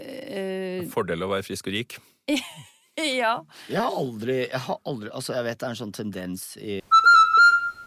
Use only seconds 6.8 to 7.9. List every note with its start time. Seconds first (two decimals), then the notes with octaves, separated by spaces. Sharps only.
6.92 E6
7.05 F6
7.15 E6
7.33 E6
7.38 F6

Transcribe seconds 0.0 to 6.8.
eh, Fordel å være frisk og rik. Ja. Jeg har aldri, jeg har aldri Altså, jeg vet det er en sånn tendens i